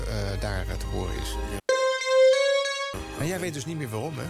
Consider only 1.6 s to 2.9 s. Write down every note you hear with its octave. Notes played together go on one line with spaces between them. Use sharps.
C5
C5
C#5
C#5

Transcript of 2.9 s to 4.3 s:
En jij weet dus niet meer waarom, hè?